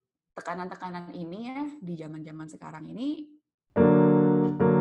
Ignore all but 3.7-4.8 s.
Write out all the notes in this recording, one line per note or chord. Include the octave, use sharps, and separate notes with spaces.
D3 F#3 A#3 D4
D3 F#3 A#3 D4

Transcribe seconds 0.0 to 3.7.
tekanan-tekanan ini ya di zaman-zaman sekarang ini